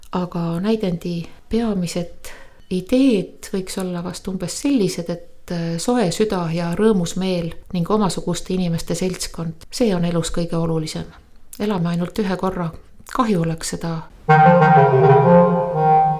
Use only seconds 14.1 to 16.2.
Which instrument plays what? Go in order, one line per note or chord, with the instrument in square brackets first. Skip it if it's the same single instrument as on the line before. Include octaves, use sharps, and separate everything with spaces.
[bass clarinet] D#3
F3
D#3
C#3
C3
D#3
C#3
F3
D#3